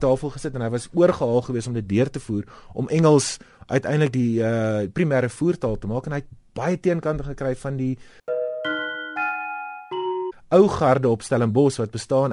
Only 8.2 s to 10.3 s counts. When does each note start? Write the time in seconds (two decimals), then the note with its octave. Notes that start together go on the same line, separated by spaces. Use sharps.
8.28 B4 D#5
8.65 D#4 C6 F6 F#6 B6 G7
9.16 F#5 G#5 F6 A6 D#7
9.91 F#4 A#5 F#7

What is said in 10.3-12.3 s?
ou garde op Stellenbosch wat bestaan